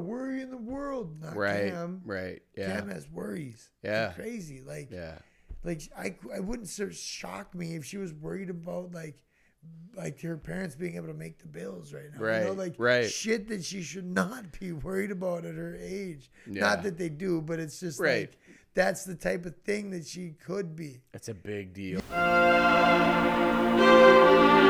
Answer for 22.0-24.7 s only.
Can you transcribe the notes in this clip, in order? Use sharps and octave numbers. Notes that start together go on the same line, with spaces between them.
F3 A#3 D4 C5 F5
G4 C5
D4 G4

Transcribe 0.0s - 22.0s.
worry in the world. Not Right. Cam. Right. Yeah. Cam has worries. Yeah. Like crazy. Like, yeah. like I, I wouldn't so shock me if she was worried about like like her parents being able to make the bills right now. Right. You know, like right. shit that she should not be worried about at her age. Yeah. Not that they do, but it's just Right. like that's the type of thing that she could be. That's a big deal.